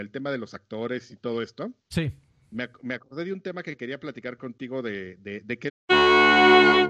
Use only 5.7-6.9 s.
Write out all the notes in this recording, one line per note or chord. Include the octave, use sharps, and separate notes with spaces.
D2 F#4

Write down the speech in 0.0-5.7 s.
el tema de los actores y todo esto? Sí. Me, ac- me acordé de un tema que quería platicar contigo de, de, de qué